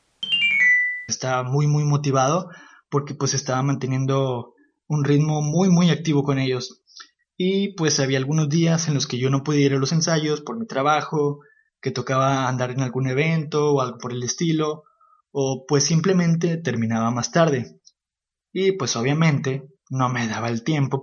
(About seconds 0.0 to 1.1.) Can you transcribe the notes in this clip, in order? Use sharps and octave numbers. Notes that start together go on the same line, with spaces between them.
G7
F7
D7
C#7
B6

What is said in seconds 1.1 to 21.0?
estaba muy muy motivado porque pues estaba manteniendo un ritmo muy muy activo con ellos. Y pues había algunos días en los que yo no podía ir a los ensayos por mi trabajo, que tocaba andar en algún evento o algo por el estilo, o pues simplemente terminaba más tarde. Y pues obviamente no me daba el tiempo